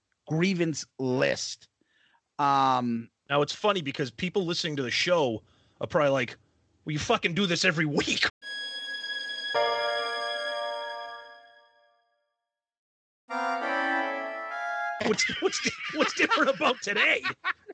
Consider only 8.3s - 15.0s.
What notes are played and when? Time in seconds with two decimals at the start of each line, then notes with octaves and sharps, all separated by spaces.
8.44 G#6
9.54 A#4 D5 F5
13.30 B3 C4 F5 A#5 D6
13.61 C#4 E4 A4 D5 G5 B5
14.04 E5
14.50 F5 G#5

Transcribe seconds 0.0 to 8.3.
grievance list. Um, Now it's funny because people listening to the show are probably like, "Well, you fucking do this every week.